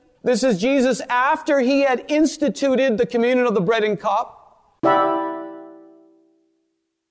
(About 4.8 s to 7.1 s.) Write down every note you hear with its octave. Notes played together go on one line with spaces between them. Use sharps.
E4 G4 D5 E5 F#5 B5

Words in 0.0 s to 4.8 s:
This is Jesus after he had instituted the communion of the bread and cup.